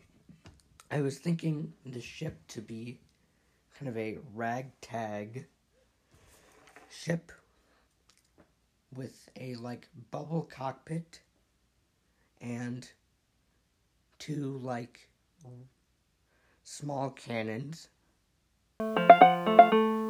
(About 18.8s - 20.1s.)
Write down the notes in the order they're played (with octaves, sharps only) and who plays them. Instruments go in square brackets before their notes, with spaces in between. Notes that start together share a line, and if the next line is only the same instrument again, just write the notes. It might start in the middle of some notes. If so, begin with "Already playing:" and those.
Already playing: [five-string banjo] A3
F3
F5
F3 F#5
A3
F5
A3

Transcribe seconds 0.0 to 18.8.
I was thinking the ship to be kind of a ragtag ship with a like bubble cockpit and two like small cannons